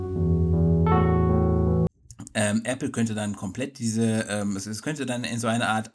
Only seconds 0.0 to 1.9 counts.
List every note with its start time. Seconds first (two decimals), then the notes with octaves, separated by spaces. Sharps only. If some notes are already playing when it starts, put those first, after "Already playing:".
Already playing: F#2 F#4
0.15 E2
0.54 E2
0.86 A4
0.92 A2 F#4
1.29 A2
1.67 E3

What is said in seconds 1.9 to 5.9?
ähm, Apple könnte dann komplett diese, ähm, es, es könnte dann in so eine Art